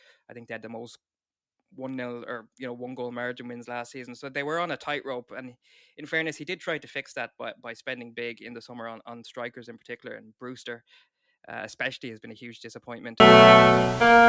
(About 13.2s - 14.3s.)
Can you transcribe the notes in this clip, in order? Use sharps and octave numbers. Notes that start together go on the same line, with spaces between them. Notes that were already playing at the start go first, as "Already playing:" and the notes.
Already playing: B2 F#3 A3
A#3